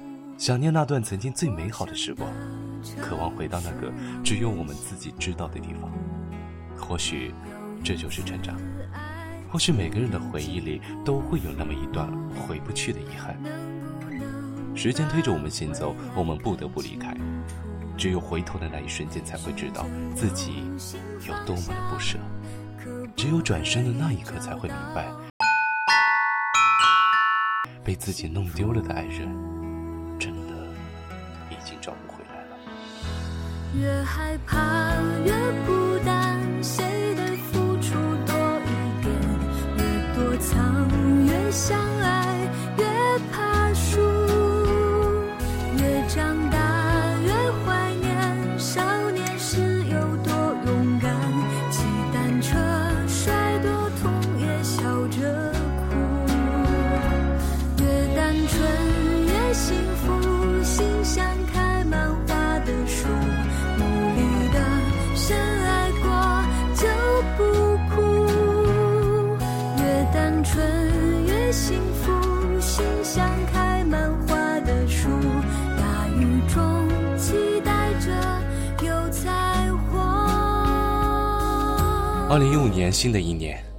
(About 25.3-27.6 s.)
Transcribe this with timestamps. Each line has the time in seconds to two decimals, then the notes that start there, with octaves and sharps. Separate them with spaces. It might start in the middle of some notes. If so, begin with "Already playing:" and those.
25.40 A5 F#6 D#7
25.88 A5 A#5 C#6 F#6 A6 B6
26.54 C#6 E6 D7 D#7
26.79 C#6 E6 F#6 F7 F#7
27.13 A6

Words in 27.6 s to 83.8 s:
被自己弄丢了的爱人，已经找不回来了。越害怕越孤单，谁的付出多一点？越躲藏越相爱，二零一五年，新的一年，